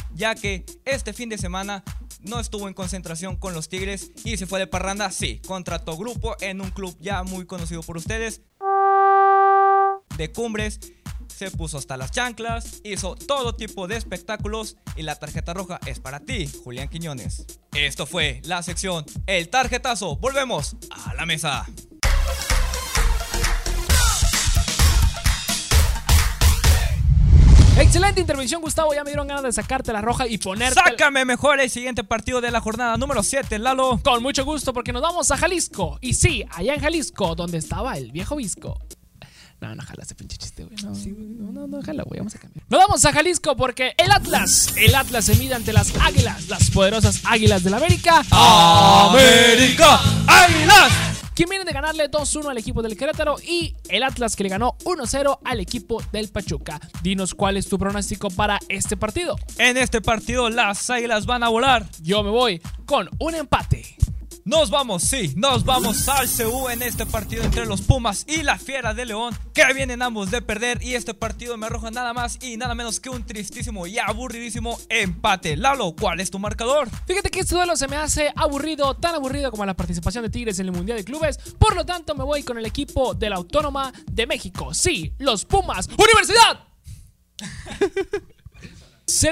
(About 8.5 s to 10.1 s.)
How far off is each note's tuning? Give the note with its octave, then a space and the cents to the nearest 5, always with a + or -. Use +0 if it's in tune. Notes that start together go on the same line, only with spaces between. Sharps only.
G4 +0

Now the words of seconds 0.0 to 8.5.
ya que este fin de semana no estuvo en concentración con los Tigres y se fue de parranda, sí, contrató grupo en un club ya muy conocido por ustedes,